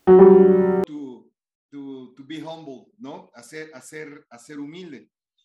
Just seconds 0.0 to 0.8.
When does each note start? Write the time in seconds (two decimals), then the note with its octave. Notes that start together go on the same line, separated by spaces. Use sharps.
0.07 F#3
0.19 G3